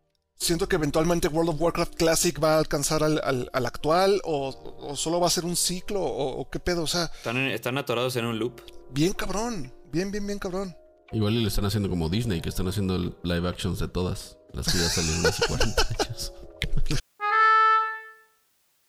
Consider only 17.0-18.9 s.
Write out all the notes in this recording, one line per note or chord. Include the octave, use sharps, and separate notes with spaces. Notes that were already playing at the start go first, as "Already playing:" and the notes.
G#4
A4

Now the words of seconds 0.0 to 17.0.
siento que eventualmente World of Warcraft Classic va a alcanzar al, al- al actual, o, o solo va a ser un ciclo, o, o qué pedo. O sea, Están, en- están atorados en un loop. bien cabrón. Bien, bien, bien cabrón. Igual y le están haciendo como Disney, que están haciendo live actions de todas las que ya salieron hace 40 años.